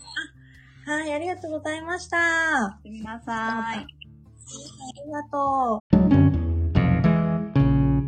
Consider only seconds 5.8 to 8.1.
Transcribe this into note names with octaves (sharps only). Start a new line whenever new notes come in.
D1 F#3 G#3 D4
F#2 D3 C4 C#4
E2
F1 B1 F2
E3 G#3
A#1 C#3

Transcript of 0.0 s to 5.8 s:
はい、ありがとうございました。すみなさい。ありがとう。